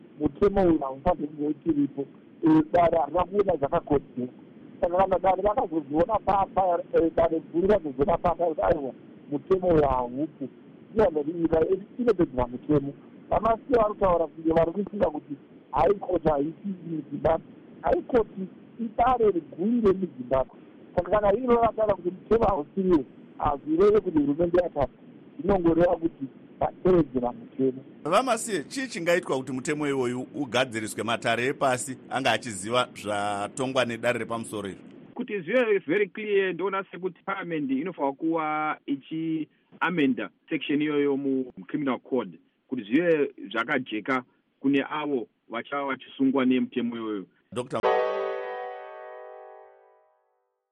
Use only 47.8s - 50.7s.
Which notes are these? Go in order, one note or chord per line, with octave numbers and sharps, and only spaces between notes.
G4 A4 B4 C#5 D#5 F#5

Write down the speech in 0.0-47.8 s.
mutemo uyu haufaniri kunge uchiripo Eh, dare harina kuona zvakakodzera saka kana dare vakazozviona papa dare guru vakazozviona papa kuti aiwa mutemo uyu haupo. Iyanoti nyika inopedzera mutemo. Vamasiye vari kutaura kunge vari kuisinga kuti haikoti haiti muzimbabwe haikoti idare riguru remuzimbabwe saka kana iro vataura kuti mutemo hausiriwo hazvireve kuti hurumende yatata zvinongoreva kuti vatevedzera mutemo vamasiye chii chingaitwa kuti mutemo iwoyu ugadziriswe matare epasi anga achiziva zvatongwa nedare repamusoro izvo kuti zvive very clear ndoona sekuti parliament inofanira kuva ichiamenda section iyoyo mucriminal code kuti zvive zvakajeka kune avo vachava vachisungwa nemutemo iyoyo dr.